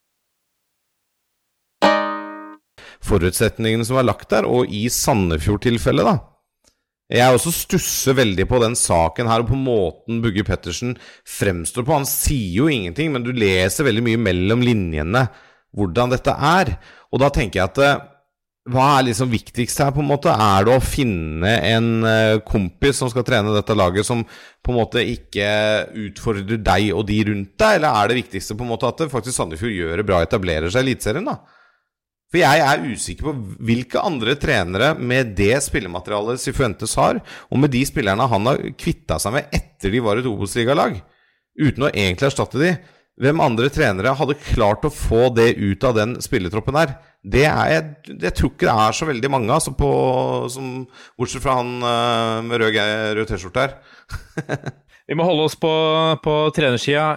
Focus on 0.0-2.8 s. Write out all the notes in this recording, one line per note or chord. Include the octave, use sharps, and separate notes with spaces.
G#3 D#4 D5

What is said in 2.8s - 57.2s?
forutsetningene som er lagt der. Og i Sandefjord-tilfellet, da jeg også stusser veldig på den saken her, og på måten Bugge Pettersen fremstår på. Han sier jo ingenting, men du leser veldig mye mellom linjene hvordan dette er. Og da tenker jeg at eh, hva er liksom viktigst her, på en måte? Er det å finne en eh, kompis som skal trene dette laget, som på en måte ikke utfordrer deg og de rundt deg, eller er det viktigste på en måte at det faktisk Sandefjord gjør det bra og etablerer seg i Eliteserien, da? For jeg er usikker på hvilke andre trenere med det spillematerialet Sifuentes har, og med de spillerne han har kvitta seg med etter de var et Obos-ligalag, uten å egentlig erstatte de, hvem andre trenere hadde klart å få det ut av den spillertroppen her? Det er jeg, jeg tror ikke det er så veldig mange, altså på, som, bortsett fra han uh, med rød, rød T-skjorte her. Vi må holde oss på, på trenersida,